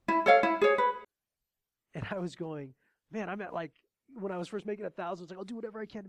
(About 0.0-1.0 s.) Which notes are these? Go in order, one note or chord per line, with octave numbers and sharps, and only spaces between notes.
E4
A4 C#5 F5
E4
G#4 C#5
B4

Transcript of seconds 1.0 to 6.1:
And I was going, man, I'm at like, when I was first making a thousand, it's like, I'll do whatever I can to